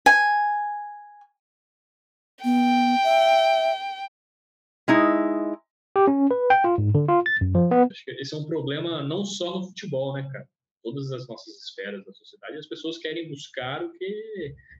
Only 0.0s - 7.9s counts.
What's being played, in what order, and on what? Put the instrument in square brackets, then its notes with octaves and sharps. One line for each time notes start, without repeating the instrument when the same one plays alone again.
[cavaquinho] G#5
[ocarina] B3 [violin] G5
[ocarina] E5
[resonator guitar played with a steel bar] G#3 D#4 E4
[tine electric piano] G4
C#4
B4
G5
F4
G#2
D3
F4
A6
F#2
F3
B3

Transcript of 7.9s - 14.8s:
Acho que esse é um problema não só no futebol, né, cara? Todas as nossas esferas da sociedade, as pessoas querem buscar o que